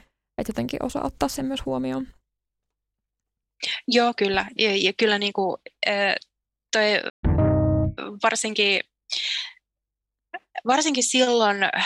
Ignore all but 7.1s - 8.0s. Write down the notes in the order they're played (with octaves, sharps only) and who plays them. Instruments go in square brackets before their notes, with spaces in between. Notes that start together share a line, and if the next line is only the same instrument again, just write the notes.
[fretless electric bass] F#1 E2 D3
[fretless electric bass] D#1 G2 C3 [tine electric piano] D#4 D#5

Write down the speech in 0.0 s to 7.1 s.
että jotenkin osaa ottaa sen myös huomioon. Joo, kyllä. Ja, ja kyllä niin kuin, toi